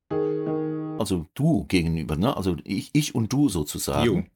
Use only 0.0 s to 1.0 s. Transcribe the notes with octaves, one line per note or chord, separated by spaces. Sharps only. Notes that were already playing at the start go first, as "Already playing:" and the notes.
D#3 G#4
D#3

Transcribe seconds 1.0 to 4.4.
also du gegenüber, ne? also ich, ich und du sozusagen.